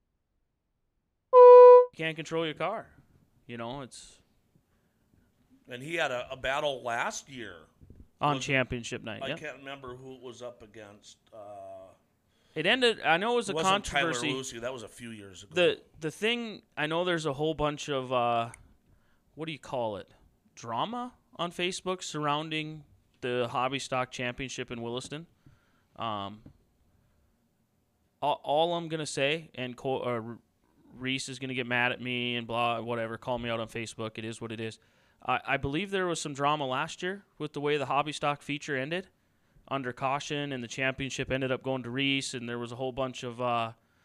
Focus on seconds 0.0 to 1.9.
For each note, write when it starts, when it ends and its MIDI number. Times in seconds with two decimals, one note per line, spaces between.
1.34 1.79 71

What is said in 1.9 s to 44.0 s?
can't control your car. You know, it's and he had a, a battle last year. on Was- championship night. I yeah. can't remember who it was up against. Uh, It ended. I know it was a it wasn't Tyler controversy. Lucy. That was a few years ago. the the thing I know there's a whole bunch of uh, what do you call it drama on Facebook surrounding the hobby stock championship in Williston. Um, all, all I'm gonna say, and uh, Reese is gonna get mad at me and blah whatever. Call me out on Facebook. It is what it is. I, I believe there was some drama last year with the way the hobby stock feature ended under caution, and the championship ended up going to Reese, and there was a whole bunch of uh,